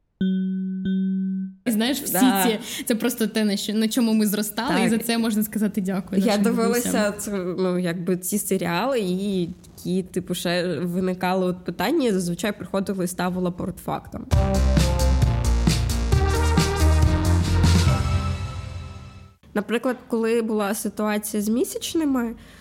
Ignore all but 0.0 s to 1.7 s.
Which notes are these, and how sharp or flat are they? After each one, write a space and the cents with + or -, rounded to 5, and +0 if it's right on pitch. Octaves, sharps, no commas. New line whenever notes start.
F#3 +30
F#3 +45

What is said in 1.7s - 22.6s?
і знаєш, всі да. ці це просто те, на що на чому ми зростали, так. і за це можна сказати дякую. Я дивилася це, ну, якби ці серіали, і такі, типу, ще виникали от питання, і зазвичай приходили і ставила перед фактом. Наприклад, коли була ситуація з місячними.